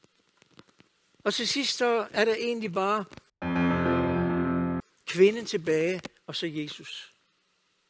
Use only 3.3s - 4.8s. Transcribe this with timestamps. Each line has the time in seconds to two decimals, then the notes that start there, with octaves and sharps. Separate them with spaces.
3.42 F2
3.56 F2
3.70 C3
3.85 F3
4.00 F2
4.16 F2
4.30 C3
4.44 F3